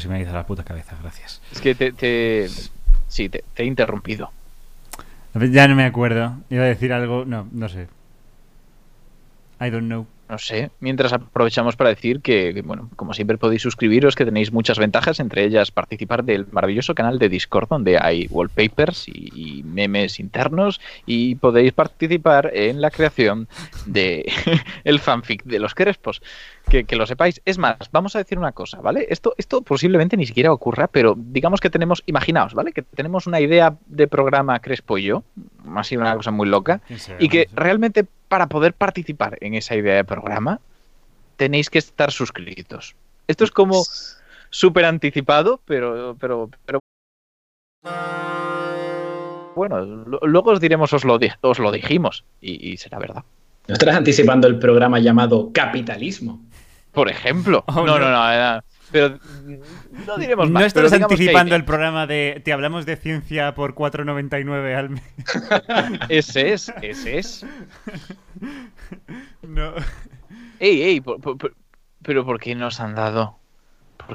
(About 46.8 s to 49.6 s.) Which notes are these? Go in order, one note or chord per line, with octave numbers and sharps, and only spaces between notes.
D#3 F3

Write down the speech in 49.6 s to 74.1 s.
bueno, luego os diremos, os lo, di- os lo dijimos y, y será verdad. No estarás anticipando el programa llamado Capitalismo. Por ejemplo. Oh, no, no. no, no, eh, pero no diremos No más. pero estás que anticipando el programa de Te hablamos de ciencia por 4.99 al mes. Ese es, ese es. No. Ey, ey, por- por- por- pero ¿por qué nos han dado? ¿Por